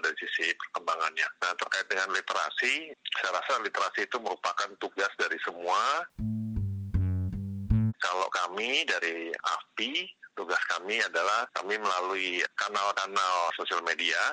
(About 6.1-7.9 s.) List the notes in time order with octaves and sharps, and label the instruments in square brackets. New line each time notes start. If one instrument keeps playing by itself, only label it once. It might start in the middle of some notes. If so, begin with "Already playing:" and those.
[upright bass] A2
G2
F#2
G2
A2